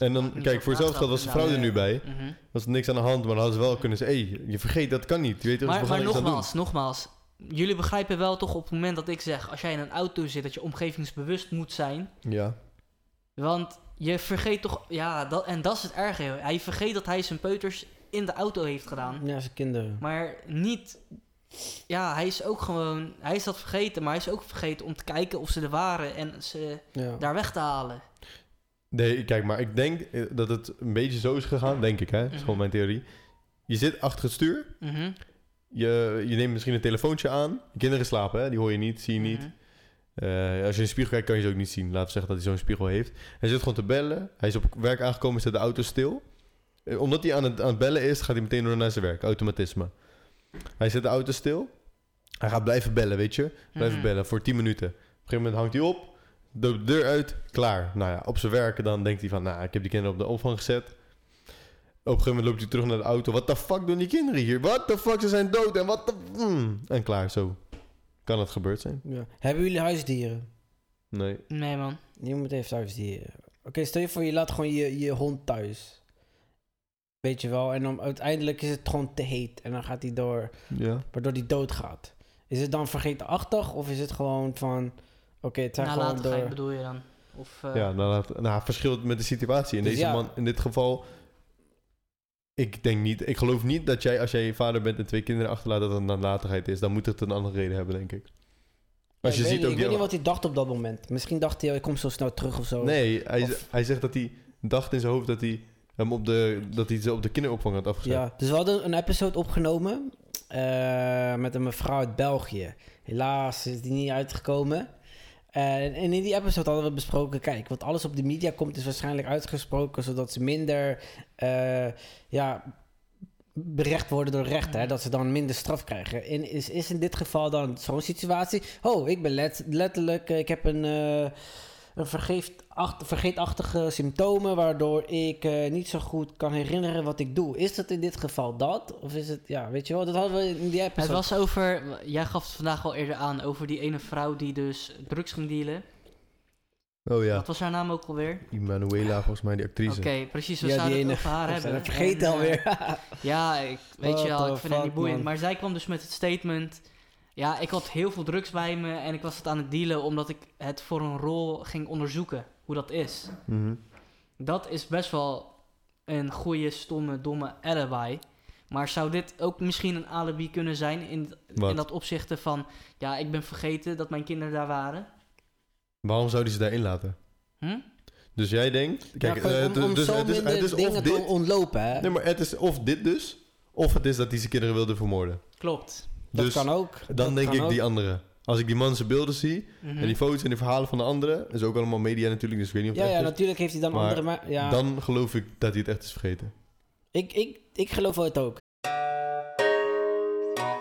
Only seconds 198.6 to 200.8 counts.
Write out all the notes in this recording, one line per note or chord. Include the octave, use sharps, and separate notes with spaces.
D3
G#3 D#4 C#5
B2 D#4